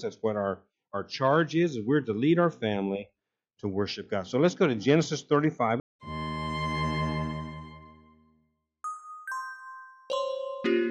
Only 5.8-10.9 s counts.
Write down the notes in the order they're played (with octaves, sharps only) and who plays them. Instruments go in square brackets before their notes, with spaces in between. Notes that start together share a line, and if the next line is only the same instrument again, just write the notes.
[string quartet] D#2 C6
[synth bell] D#6
C6 G6
C5 C#5 C6
A#3 C#4 F4 G4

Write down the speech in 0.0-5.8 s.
That's what our our charge is. Is we're to lead our family to worship God. So let's go to Genesis 35.